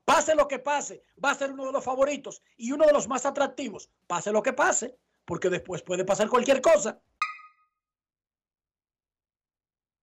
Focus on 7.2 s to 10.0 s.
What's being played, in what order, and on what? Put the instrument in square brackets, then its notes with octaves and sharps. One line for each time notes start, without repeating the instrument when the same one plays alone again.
[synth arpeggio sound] D#6 B6 C7 D7 D#7